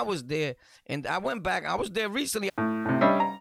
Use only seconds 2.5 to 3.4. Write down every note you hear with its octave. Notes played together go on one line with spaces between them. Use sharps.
A2
A2 C3
G3 C#4 D4 D#5 E5
A#5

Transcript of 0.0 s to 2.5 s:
was there, and I went back, I was there recently.